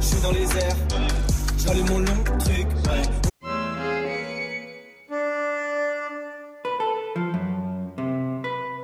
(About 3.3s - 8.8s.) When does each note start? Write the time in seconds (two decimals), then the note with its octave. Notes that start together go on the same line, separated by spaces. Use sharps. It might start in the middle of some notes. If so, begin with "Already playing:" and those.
3.43 E2 G3 A3 C#5 C6 E6
3.78 C4 G#4 F5
4.07 A#3 B4 C#7
5.11 D4
6.65 B4
6.80 A4
7.16 F3
7.34 F#2
7.98 C3
8.44 B4